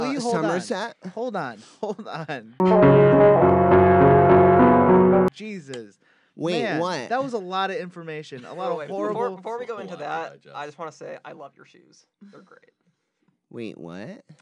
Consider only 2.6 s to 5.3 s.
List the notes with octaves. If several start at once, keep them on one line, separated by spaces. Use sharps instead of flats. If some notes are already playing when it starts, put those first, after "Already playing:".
Already playing: F#3
A3
G#3
C#3
G#3
C#3
G#3
E3
F#2 F3
F#2
C#3
F#2
B3
F#3
G3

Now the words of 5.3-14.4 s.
Jesus. Wait, Man, what? That was a lot of information. A lot Oh, of wait, horrible. Before, before we go into whole lot to that. I just want to say I love your shoes. They're great. Wait, what?